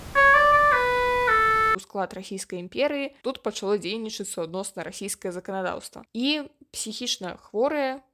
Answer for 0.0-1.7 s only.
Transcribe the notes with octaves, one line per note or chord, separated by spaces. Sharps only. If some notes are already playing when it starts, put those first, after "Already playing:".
C#5
D5
D5
B4
A4